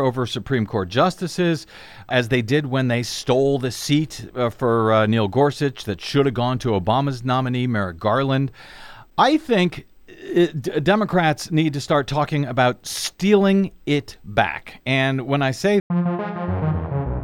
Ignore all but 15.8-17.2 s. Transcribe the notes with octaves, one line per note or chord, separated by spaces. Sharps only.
F3
F3
G#3
F3
F#2
D#3
E2
C#3
B1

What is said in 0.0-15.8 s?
over Supreme Court justices, as they did when they stole the seat uh, for uh, Neil Gorsuch that should have gone to Obama's nominee Merrick Garland. I think uh, d- Democrats need to start talking about stealing it back. And when I say